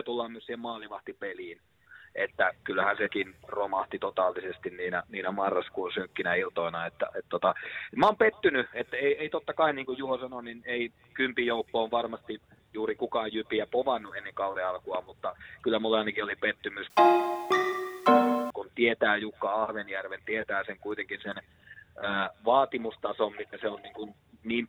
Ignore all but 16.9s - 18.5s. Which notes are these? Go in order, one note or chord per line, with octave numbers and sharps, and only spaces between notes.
F4 D#5 F5 G#5 C6
F#4 D6 A#6 B6
B3 A#4 D5 F#5 C6 E6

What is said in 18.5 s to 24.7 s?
kun tietää Jukka Ahvenjärven, tietää sen kuitenkin sen ää, vaatimustason, mitä se on niin kuin niin